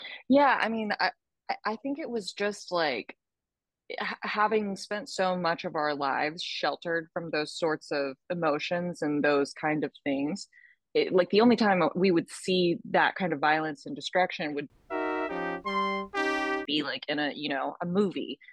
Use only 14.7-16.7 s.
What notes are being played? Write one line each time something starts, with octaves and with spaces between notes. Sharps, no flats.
D#4 F#4 A#4 E5
F3 C#4 D#4 G4
G3 C6
C#4 D#4 G4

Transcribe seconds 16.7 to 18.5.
be like in a you know a movie